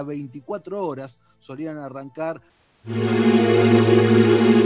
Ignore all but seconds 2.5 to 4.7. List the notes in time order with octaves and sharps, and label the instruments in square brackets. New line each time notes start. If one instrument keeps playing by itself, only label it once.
[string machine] A2 A#3 F4 F#4 G#4